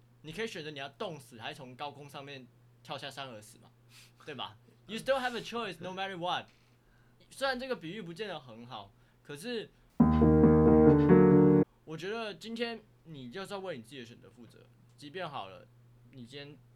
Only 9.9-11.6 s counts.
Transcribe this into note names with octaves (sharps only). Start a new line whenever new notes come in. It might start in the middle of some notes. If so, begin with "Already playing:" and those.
D#2
D#3 A#3
D#2
D#3 A#3
D3
F#3 A#3
D3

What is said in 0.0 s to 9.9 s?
你可以选择你要冻死，还是从高空上面跳下山而死嘛，对吧？You still have a choice no matter what。虽然这个比喻不见得很好，可是